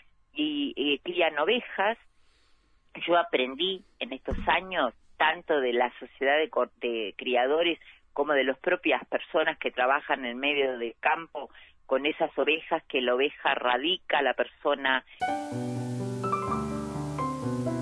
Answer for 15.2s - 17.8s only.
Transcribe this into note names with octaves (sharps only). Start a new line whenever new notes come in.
F#5
D4 G5
B2
B2
G3
G3 E6
D6
C6
D2 D6
D4
D3
C4 C6
B2
E4